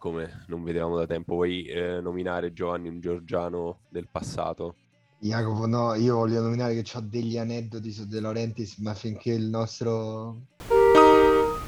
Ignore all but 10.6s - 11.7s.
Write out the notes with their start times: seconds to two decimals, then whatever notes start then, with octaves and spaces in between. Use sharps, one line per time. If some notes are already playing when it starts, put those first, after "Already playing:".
10.71 G4 A#4
10.95 D#4 A#5 D#6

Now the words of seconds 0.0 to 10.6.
come non vedevamo da tempo. Vuoi eh, nominare Giovanni un georgiano del passato? Jacopo, no, io voglio nominare che ho degli aneddoti su De Laurentiis, ma finché il nostro